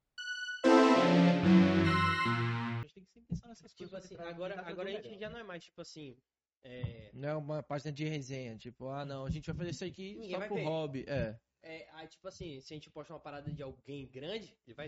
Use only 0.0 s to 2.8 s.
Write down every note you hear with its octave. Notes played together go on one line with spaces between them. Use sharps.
F#6
B3 C4 E4 A4 C5 E5
C#3 F3 D4
F#2 E3 F#3
C6 E6 F#6 A#6 C7
A#2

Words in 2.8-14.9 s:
A gente tem que sempre pensar nessas Tipo coisas. assim, pra agora, agora a gente melhor. já não é mais, tipo assim. É, Não é uma página de resenha, tipo, ah não, a gente vai fazer isso aqui Ninguém só vai pro ver. hobby. É. é, aí, tipo assim, se a gente posta uma parada de alguém grande, ele vai